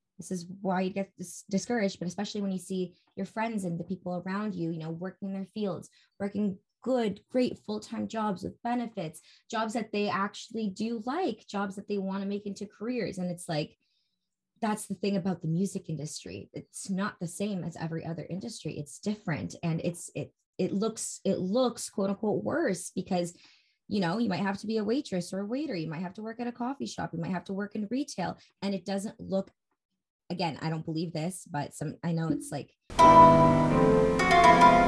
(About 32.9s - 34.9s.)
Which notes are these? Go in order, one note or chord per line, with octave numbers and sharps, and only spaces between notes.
G#2 D#3 G3 B3 D4 E4
F3 A3 C4
F#4
F4
C3 F3 G#3 B3 E4
F4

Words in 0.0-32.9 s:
this is why you get dis- discouraged but especially when you see your friends and the people around you you know working in their fields working good, great full time jobs with benefits, jobs that they actually do like, jobs that they want to make into careers. And it's like, that's the thing about the music industry. It's not the same as every other industry. It's different. And it's, it, it looks, it looks quote unquote worse because you know, you might have to be a waitress or a waiter. You might have to work at a coffee shop. You might have to work in retail. And it doesn't look, again, I don't believe this, but some, I know it's like